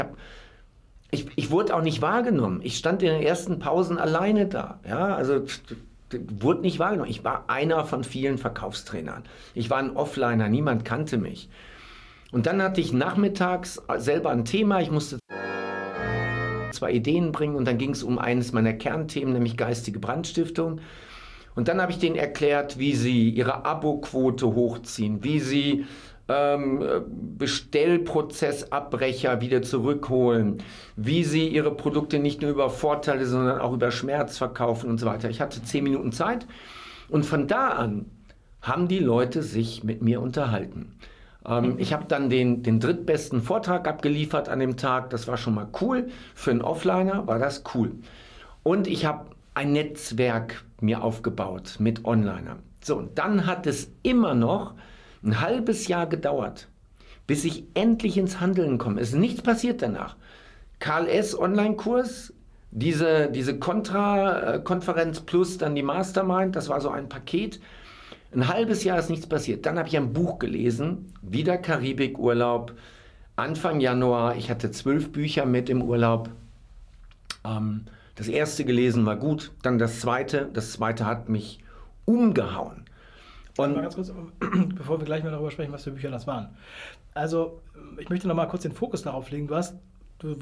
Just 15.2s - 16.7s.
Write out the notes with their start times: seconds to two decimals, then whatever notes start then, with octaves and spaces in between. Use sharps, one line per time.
15.30 G2 F3 B3 A4 A#4 G#5
15.94 A#1 F2 G#3 A4 D#5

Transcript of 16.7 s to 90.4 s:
zwei Ideen bringen und dann ging es um eines meiner Kernthemen, nämlich geistige Brandstiftung. Und dann habe ich denen erklärt, wie sie ihre Abo-Quote hochziehen, wie sie ähm, Bestellprozessabbrecher wieder zurückholen, wie sie ihre Produkte nicht nur über Vorteile, sondern auch über Schmerz verkaufen und so weiter. Ich hatte zehn Minuten Zeit und von da an haben die Leute sich mit mir unterhalten. Ähm, ich habe dann den, den drittbesten Vortrag abgeliefert an dem Tag. Das war schon mal cool. Für einen Offliner war das cool. Und ich habe ein Netzwerk mir aufgebaut mit Onliner. So, und dann hat es immer noch ein halbes Jahr gedauert, bis ich endlich ins Handeln komme. Es ist nichts passiert danach. Karl S. Online-Kurs, diese, diese Contra-Konferenz plus dann die Mastermind, das war so ein Paket. Ein halbes Jahr ist nichts passiert. Dann habe ich ein Buch gelesen, wieder Karibikurlaub, Anfang Januar. Ich hatte zwölf Bücher mit im Urlaub. Ähm, das erste gelesen war gut, dann das zweite. Das zweite hat mich umgehauen. Und mal ganz kurz, bevor wir gleich mal darüber sprechen, was für Bücher das waren. Also, ich möchte noch mal kurz den Fokus darauf legen. Du hast, du